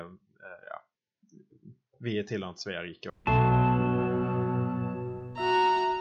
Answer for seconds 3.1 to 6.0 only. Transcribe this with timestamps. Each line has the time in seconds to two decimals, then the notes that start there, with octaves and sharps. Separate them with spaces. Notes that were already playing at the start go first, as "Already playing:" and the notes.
3.27 B1 B2 F#3 A3 A5 C6
3.78 G2
5.38 F#4 E5 A#5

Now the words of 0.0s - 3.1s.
eh, ja, vi är tillhörande Sverige